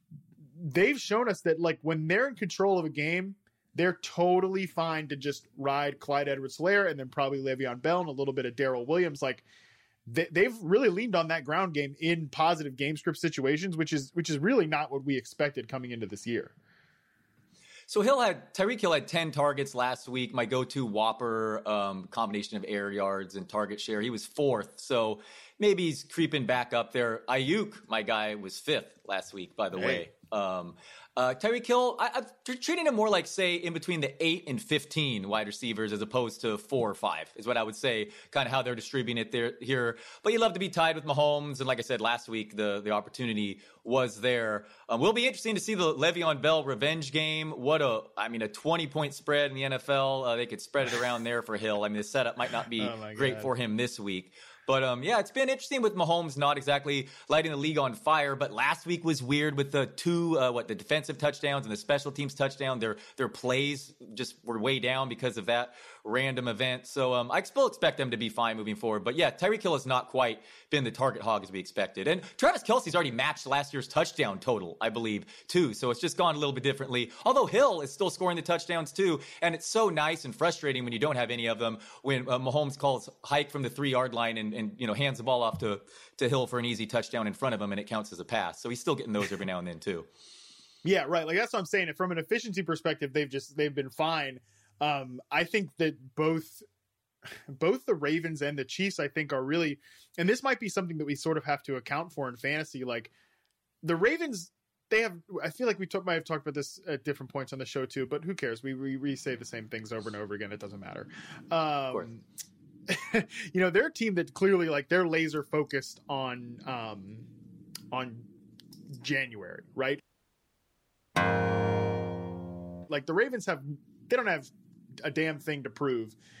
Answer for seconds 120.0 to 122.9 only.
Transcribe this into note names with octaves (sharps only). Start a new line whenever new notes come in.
F2 G#2 A#4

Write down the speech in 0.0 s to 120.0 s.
they've shown us that like when they're in control of a game, they're totally fine to just ride Clyde Edwards-Helaire and then probably Le'Veon Bell and a little bit of Darrel Williams. Like they, have really leaned on that ground game in positive game script situations, which is which is really not what we expected coming into this year. So Hill had Tyreek Hill had ten targets last week. My go-to WOPR um, combination of air yards and target share. He was fourth, so maybe he's creeping back up there. Aiyuk, my guy, was fifth last week. By the hey. way, um, uh, Tyreek Hill, I, am treating him more like, say, in between the 8 and 15 wide receivers as opposed to 4 or 5, is what I would say, kind of how they're distributing it there here. But you love to be tied with Mahomes. And like I said last week, the, the opportunity was there. Um, will be interesting to see the Le'Veon Bell revenge game. What a, I mean, a 20 point spread in the NFL. Uh, they could spread it around there for Hill. I mean, the setup might not be oh great for him this week. But um, yeah, it's been interesting with Mahomes not exactly lighting the league on fire. But last week was weird with the two, uh, what the defensive touchdowns and the special teams touchdown. Their their plays just were way down because of that random event. So um, I still expect them to be fine moving forward. But yeah, Tyreek Hill has not quite been the target hog as we expected. And Travis Kelce's already matched last year's touchdown total, I believe, too. So it's just gone a little bit differently. Although Hill is still scoring the touchdowns too, and it's so nice and frustrating when you don't have any of them. When uh, Mahomes calls hike from the three yard line and and you know hands the ball off to to Hill for an easy touchdown in front of him, and it counts as a pass. So he's still getting those every now and then too. Yeah, right. Like that's what I'm saying. From an efficiency perspective, they've just they've been fine. Um, I think that both both the Ravens and the Chiefs, I think, are really, and this might be something that we sort of have to account for in fantasy. Like the Ravens, they have. I feel like we talk, might have talked about this at different points on the show too, but who cares? We we, we say the same things over and over again. It doesn't matter. Um, you know, they're a team that clearly like they're laser focused on um on January, right?